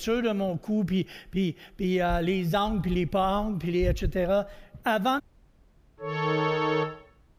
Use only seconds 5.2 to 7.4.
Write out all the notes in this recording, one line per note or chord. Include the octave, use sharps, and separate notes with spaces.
D#3 A4 C#5